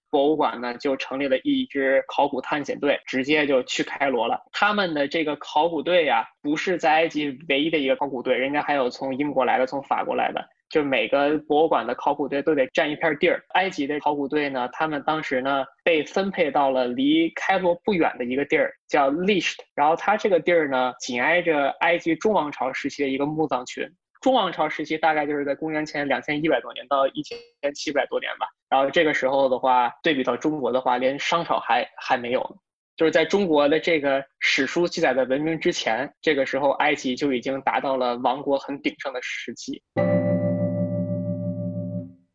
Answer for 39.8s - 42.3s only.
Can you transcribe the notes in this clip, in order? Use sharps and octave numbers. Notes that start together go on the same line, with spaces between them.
A2 F3 F#3 C4 D5 B6